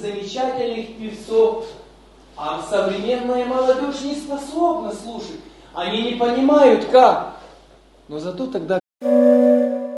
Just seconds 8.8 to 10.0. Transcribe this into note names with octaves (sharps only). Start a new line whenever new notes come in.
B3 C#5 D5